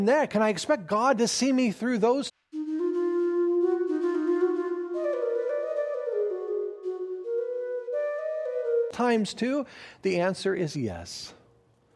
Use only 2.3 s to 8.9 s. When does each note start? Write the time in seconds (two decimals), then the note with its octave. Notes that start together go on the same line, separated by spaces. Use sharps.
2.53 D#4
2.66 D#4
2.79 F4
2.93 F4
3.60 F#4
3.88 D#4
4.01 F4
4.15 D#4
4.28 F4
4.41 F#4
4.55 F4
4.95 D#5
5.04 D5
5.13 B4
5.22 A#4
5.35 B4
5.49 D5
5.63 D#5
5.76 D5
5.94 B4
6.06 A#4
6.12 G#4
6.30 F#4
6.48 G#4
6.84 F#4
7.24 A#4
7.38 B4
7.92 D5
8.19 D#5
8.45 B4
8.64 A#4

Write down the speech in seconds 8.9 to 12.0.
times too? The answer is yes.